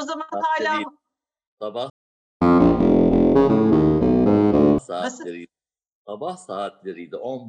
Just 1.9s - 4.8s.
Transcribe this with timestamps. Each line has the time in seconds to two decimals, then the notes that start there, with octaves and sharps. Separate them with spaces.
2.41 F2
2.60 A#1
2.79 F1
3.11 F1
3.35 C#3
3.49 A2
3.71 D#2
4.01 B1
4.26 G#2
4.52 D2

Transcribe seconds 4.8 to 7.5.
saatleri sabah saatleriydi. On